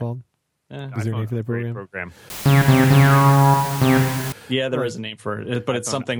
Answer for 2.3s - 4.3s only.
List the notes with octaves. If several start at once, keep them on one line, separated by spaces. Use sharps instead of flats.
C#3
C3
C#3
C3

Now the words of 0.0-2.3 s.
called? Eh. Is there a name for that upgrade program?